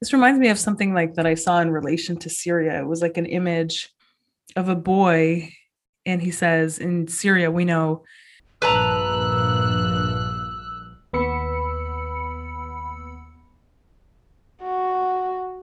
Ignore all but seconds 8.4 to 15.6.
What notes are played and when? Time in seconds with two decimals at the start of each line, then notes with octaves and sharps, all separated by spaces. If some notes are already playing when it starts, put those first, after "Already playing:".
8.62 A#1 G2 B4 A5 A#5 E6 F#6
11.13 D#2 B3 B5 E6 C#7
14.63 F#4